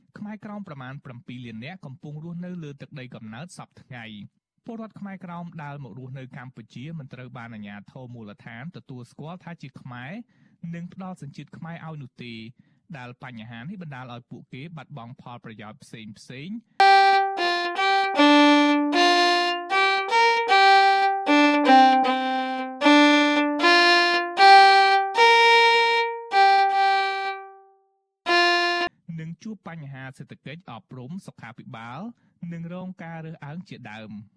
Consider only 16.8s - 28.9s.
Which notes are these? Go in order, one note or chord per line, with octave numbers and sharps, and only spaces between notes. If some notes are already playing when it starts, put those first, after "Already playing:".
Already playing: G4
F4
G4
D4
F4
G4
A#4
G4
D4
C4
C4
D4
F4
G4
A#4
G4
G4
F4